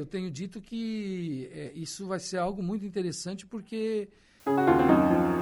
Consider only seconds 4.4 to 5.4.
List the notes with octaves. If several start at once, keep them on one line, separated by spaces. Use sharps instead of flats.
C#3 G#4
F#4
D#2 F4
C4
F#2 D#4
F3